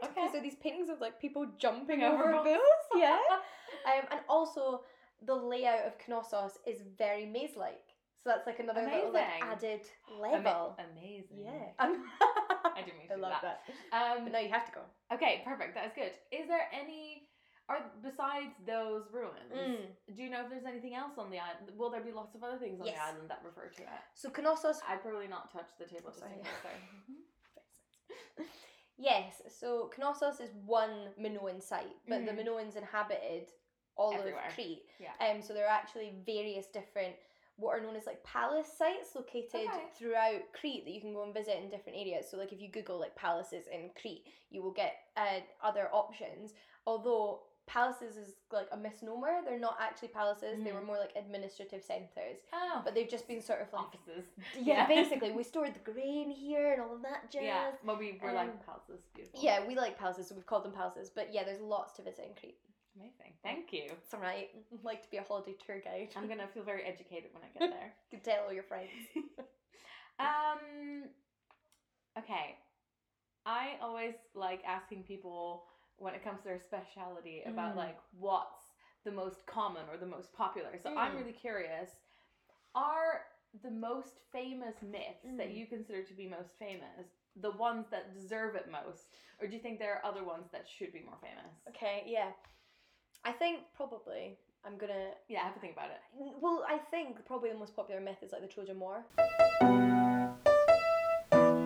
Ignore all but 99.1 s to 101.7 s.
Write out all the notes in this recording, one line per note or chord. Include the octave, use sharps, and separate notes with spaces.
E5
E5
B2 G3 B3 F#5
D5
E5
E3 B3 D5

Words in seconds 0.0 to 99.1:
Okay. Because they're these paintings of like people jumping Over bulls. Yeah. um, and also, the layout of Knossos is very maze-like. So that's like another little like Amazing. added Ama- level. amazing. Yeah. I didn't mean to I love that. that. Um, But now you have to go. Okay, perfect. That is good. Is there any, are besides those ruins? Mm. Do you know if there's anything else on the island? Will there be lots of other things on Yes. the island that refer to it? So Knossos. I'd probably not touch the table Sorry. case. Sorry. yes, so Knossos is one Minoan site, but the Mhm. Minoans inhabited all Everywhere. of Crete. Yeah. Um, so there are actually various different what are known as like palace sites located Okay. throughout Crete that you can go and visit in different areas. So like if you Google like palaces in Crete, you will get uh, other options. Although palaces is like a misnomer. They're not actually palaces. They Mhm. were more like administrative centres. Oh, But they've just been sort of like offices. yeah, Yeah. basically we stored the grain here and all of that jazz. Yeah, well, we were Um, like palaces. Beautiful. Yeah, we like palaces, so we've called them palaces. But yeah, there's lots to visit in Crete. Amazing. Thank you. It's alright. I'd like to be a holiday tour guide. I'm gonna feel very educated when I get there. You can tell all your friends. Um. Okay. I always like asking people when it comes to their speciality about Mm. like what's the most common or the most popular. So I'm Mm. really curious. Are the most famous myths that Mm. you consider to be most famous the ones that deserve it most, or do you think there are other ones that should be more famous? Okay, yeah. I think probably I'm gonna. Yeah, have to think about it. Well, I think probably the most popular myth is like the Trojan War.